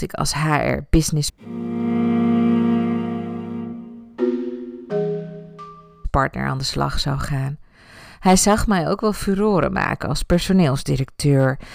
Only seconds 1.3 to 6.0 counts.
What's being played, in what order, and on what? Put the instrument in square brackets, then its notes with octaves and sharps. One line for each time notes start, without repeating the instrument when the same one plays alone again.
[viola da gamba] G#2 F3 A#3
[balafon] B3 C4 F4 F#4 B4
E3 G3 G#4 D#5
D6